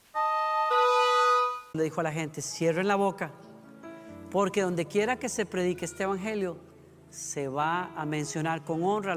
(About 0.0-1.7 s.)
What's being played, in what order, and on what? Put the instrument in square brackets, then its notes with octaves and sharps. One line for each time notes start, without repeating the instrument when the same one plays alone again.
[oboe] D#5 [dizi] A5
[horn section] B4 [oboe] D#6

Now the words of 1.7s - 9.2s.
le dijo a la gente, cierren la boca, porque donde quiera que se predique este evangelio, se va a mencionar con honra